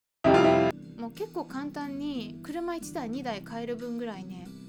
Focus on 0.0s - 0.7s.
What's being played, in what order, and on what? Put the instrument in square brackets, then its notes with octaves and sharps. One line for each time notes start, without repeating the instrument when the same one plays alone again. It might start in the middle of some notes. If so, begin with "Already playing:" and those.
[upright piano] F2 C3 G3 E4
F4
E4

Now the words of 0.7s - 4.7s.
もう結構簡単に車1台2台買える分ぐらいね